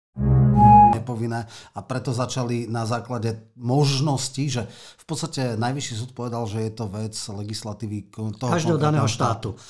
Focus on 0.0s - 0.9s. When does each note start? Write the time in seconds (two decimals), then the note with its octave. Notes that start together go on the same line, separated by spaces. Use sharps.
0.20 C2 G#3
0.55 A#2 G#5